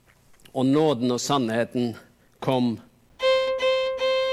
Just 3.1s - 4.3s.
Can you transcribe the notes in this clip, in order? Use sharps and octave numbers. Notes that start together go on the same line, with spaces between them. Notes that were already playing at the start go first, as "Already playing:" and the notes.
C5
C5
C5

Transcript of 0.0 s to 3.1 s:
og nåden og sannheten kom